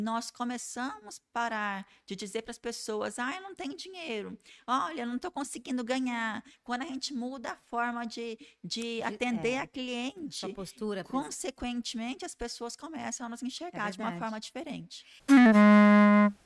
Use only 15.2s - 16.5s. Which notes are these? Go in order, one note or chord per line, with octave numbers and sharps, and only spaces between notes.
C#4
B3
A3
G#3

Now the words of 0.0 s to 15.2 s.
nós começamos a parar de dizer para as pessoas: ah, eu não tenho dinheiro, olha, eu não estou conseguindo ganhar. Quando a gente muda a forma de, de atender é. a cliente, Sua postura. consequentemente as pessoas começam a nos enxergar de uma forma diferente.